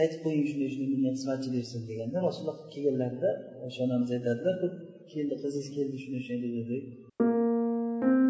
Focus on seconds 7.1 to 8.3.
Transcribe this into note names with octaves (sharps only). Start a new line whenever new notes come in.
A#3
C4